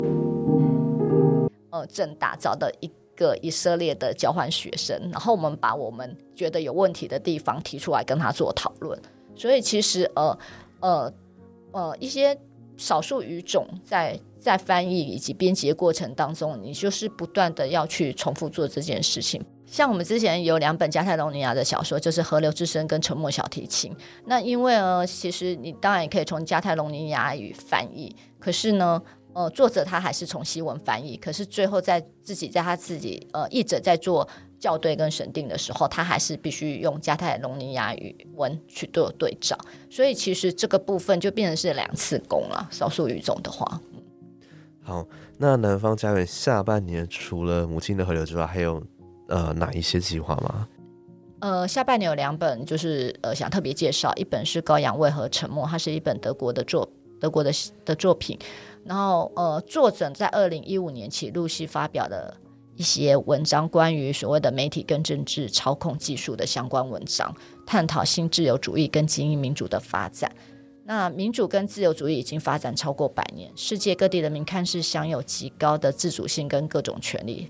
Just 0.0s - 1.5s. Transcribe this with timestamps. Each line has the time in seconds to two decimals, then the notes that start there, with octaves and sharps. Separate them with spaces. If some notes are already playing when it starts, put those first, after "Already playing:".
Already playing: F2 D#3 G3 A#3 G#4
0.46 C3 D#3 A#3
0.99 G#4
1.09 C3 D#3 A#3 G4